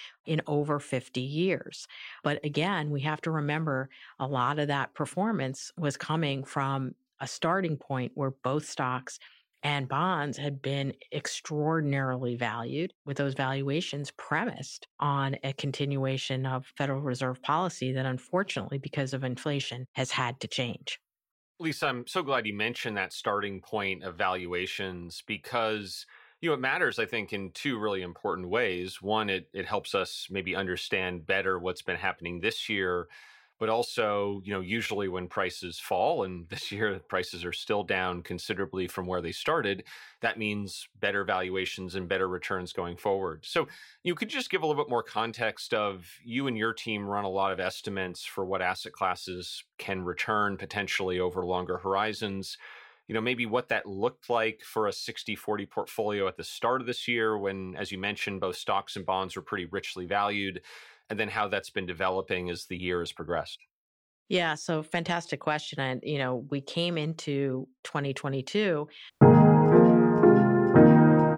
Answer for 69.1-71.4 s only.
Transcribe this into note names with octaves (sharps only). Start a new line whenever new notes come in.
G#2 D#3 A#3 G#4
F3 A#3 G#4 D#5
C3 G#3 F4
F2 D#3 A#3 D#4